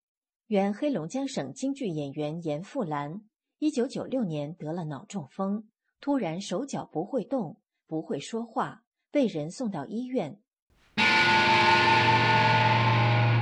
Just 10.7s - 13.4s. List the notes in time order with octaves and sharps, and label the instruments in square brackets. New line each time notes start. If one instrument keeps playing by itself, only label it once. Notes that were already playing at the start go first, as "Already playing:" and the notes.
[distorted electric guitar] A#2 G#3 [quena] A5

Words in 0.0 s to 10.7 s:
原黑龙江省京剧演员严复兰，一九九六年得了脑中风，突然手脚不会动，不会说话，被人送到医院。